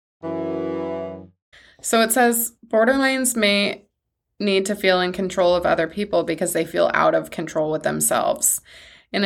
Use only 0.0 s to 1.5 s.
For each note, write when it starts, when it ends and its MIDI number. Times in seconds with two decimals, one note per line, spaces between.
0.24 1.23 42
0.24 1.23 52